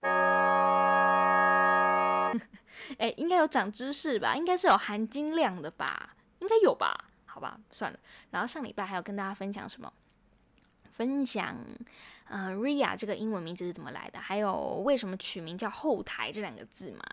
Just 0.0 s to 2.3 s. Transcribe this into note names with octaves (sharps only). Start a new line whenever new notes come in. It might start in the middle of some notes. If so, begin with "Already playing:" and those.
F#2 F#3 C#5 D#5 G#5 C#6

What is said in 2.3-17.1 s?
诶，应该有长知识吧？应该是有含金量的吧？应该有吧？好吧，算了。然后上礼拜还有跟大家分享什么？分享，呃，Ria 这个英文名字是怎么来的？还有为什么取名叫后台这两个字嘛？